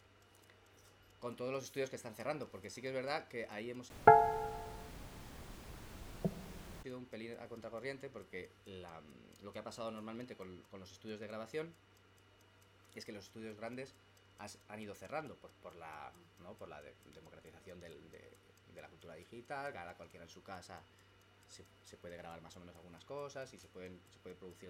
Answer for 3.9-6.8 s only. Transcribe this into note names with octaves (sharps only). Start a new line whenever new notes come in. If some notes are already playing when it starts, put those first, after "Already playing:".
A4 F5 G#5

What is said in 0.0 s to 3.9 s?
Con todos los estudios que están cerrando, porque sí que es verdad que ahí hemos